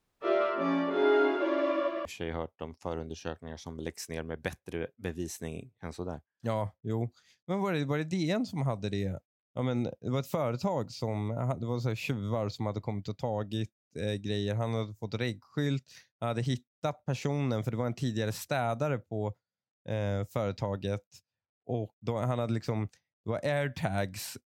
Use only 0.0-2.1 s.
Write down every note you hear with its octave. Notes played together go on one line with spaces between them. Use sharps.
F4 G4 A#4 D5 E5
F3 C#4 D5
C#4 D#4 E4 F#4 G#4 F5
E4 F4 C#5 D5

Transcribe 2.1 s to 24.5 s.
och för sig hört om förundersökningar som läggs ner med bättre bevisning än sådär. Ja, jo. Men var det, var det DN som hade det? Ja, men det var ett företag som, det var så här tjuvar som hade kommit och tagit eh, grejer. Han hade fått reggskylt, han hade hittat personen för det var en tidigare städare på eh, företaget. Och då, han hade liksom, det var airtags